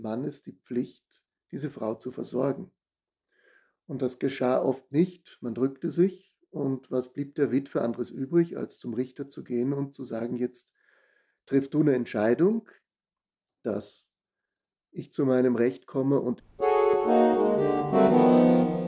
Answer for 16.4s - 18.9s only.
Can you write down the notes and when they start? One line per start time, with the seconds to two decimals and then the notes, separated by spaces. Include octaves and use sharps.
16.61 F#4 G#4 A4 C#5
17.06 A#3 D#4 F#4
17.35 G#3
17.57 D3 G4
17.91 F#3 G3 A3 A#3 C4 F#4
18.09 D#3 F3 B3